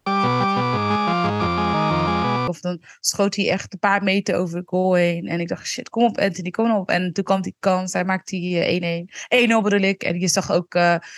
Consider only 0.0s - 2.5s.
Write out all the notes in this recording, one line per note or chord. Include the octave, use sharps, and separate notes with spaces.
G3 D6
B2
G3
B2
G#2
G#3
F3
G#2
F2 D6
G#3
D#3
F2
G#3
B2